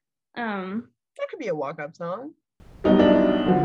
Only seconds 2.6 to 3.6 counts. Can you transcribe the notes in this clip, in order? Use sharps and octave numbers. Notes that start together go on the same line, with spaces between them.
B1 B2 G3 D#4
D4 E4
D3 F3